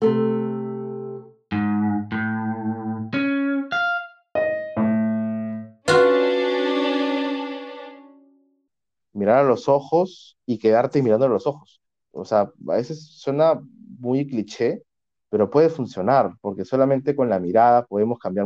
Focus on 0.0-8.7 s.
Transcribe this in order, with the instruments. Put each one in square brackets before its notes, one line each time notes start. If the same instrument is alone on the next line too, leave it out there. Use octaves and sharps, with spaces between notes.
[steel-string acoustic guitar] C3 A3
[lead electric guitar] G#2
A2
C#4
F5
[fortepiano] D#5
A2
[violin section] C#4 D4 [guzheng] F4 F#4 [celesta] B4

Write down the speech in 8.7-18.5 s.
mirar a los ojos y quedarte mirando a los ojos. O sea, a veces suena muy cliché, pero puede funcionar, porque solamente con la mirada podemos cambiar